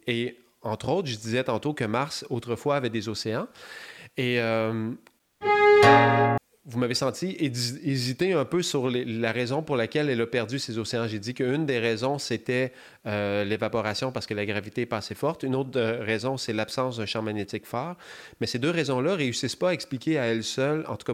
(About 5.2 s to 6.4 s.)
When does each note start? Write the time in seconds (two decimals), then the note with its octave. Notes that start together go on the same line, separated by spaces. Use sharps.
5.44 G#4
5.83 A#2 C#4 A#5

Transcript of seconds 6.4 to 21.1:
vous m'avez senti hésiter un peu sur la raison pour laquelle elle a perdu ses océans. J'ai dit qu'une des raisons, c'était euh, l'évaporation parce que la gravité est pas assez forte. Une autre euh, raison, c'est l'absence d'un champ magnétique fort. Mais ces deux raisons-là ne réussissent pas à expliquer à elles seules, en tout cas